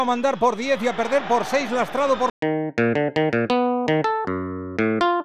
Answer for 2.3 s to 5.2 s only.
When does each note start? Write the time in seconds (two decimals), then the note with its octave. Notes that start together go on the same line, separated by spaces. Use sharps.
2.42 D#3
2.78 A#2
2.95 D3
3.16 D#3
3.33 A#2
3.50 B3
3.88 D#3
4.04 A4
4.27 F#2
4.79 A2
5.01 F4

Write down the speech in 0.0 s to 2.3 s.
a mandar por 10 y a perder por 6, lastrado por